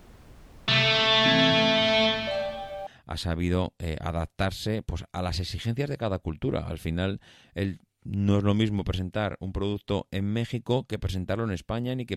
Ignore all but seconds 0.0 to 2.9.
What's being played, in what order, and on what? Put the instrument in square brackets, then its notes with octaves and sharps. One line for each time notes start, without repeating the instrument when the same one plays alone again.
[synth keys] C3 [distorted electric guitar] A3
[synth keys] E3 C4 G#6
A2
D5 G5